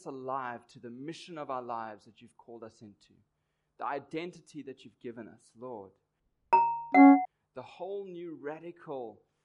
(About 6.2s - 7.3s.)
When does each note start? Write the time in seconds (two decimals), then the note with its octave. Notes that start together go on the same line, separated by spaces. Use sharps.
6.53 A#5
6.94 C#4 F#5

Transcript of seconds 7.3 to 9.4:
the whole new radical